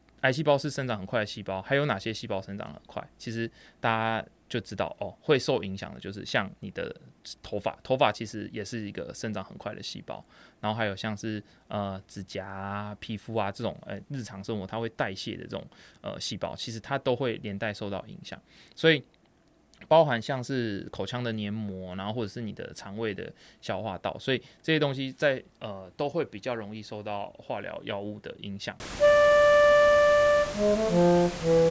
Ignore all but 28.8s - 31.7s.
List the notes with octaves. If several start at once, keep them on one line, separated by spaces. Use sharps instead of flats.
D5
G#3
A3
F3
E3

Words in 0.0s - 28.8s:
癌细胞是生长很快的细胞，还有哪些细胞生长很快？其实大家就知道哦，会受影响的就是像你的头发，头发其实也是一个生长很快的细胞。然后还有像是呃指甲、皮肤啊这种，呃日常生活它会代谢的这种呃细胞，其实它都会连带受到影响。所以。包含像是口腔的黏膜，然后或者是你的肠胃的消化道，所以这些东西在呃都会比较容易受到化疗药物的影响。